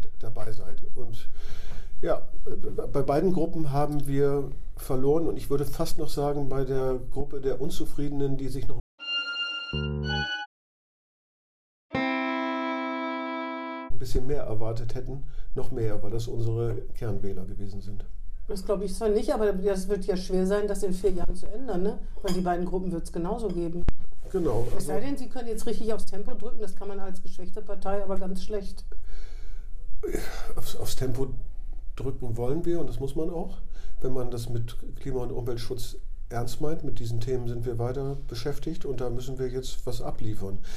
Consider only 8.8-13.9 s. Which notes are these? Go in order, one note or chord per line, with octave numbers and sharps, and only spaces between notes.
F6
D2
G#5 F#6
C4 E4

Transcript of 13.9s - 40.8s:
ein bisschen mehr erwartet hätten, noch mehr, weil das unsere Kernwähler gewesen sind. Das glaube ich zwar nicht, aber das wird ja schwer sein, das in vier Jahren zu ändern, ne? weil die beiden Gruppen wird es genauso geben. Genau. Es sei denn, Sie können jetzt richtig aufs Tempo drücken, das kann man als geschwächte Partei aber ganz schlecht. Aufs, aufs Tempo drücken wollen wir und das muss man auch, wenn man das mit Klima- und Umweltschutz ernst meint. Mit diesen Themen sind wir weiter beschäftigt und da müssen wir jetzt was abliefern.